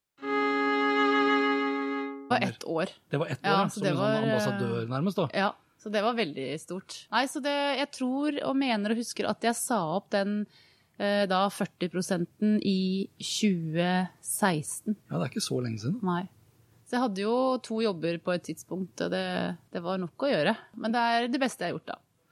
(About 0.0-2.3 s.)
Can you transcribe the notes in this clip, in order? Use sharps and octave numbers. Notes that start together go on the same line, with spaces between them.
C#4 G#4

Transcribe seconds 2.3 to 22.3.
var ett år. Det var ett år, Ja, som det en sånn eh, ambassadør, nærmest? da. Ja, så det var veldig stort. Nei, så det, jeg tror og mener og husker at jeg sa opp den eh, da 40% i 2016. Ja, Det er ikke så lenge siden. Nei. Så jeg hadde jo to jobber på et tidspunkt, og det, det var nok å gjøre. Men det er det beste jeg har gjort, da.